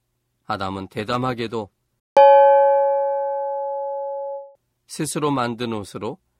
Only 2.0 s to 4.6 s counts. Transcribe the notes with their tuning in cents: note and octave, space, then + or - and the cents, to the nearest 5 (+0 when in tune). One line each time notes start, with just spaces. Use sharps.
C#5 +0 G#5 +40